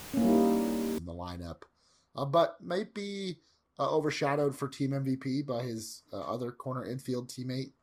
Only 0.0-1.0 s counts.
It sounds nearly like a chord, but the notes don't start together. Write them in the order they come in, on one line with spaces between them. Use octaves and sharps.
C#4 A#3 E4 G3 D#4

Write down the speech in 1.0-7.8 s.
in the lineup, uh, but might be uh, overshadowed for team MVP by his uh, other corner infield teammate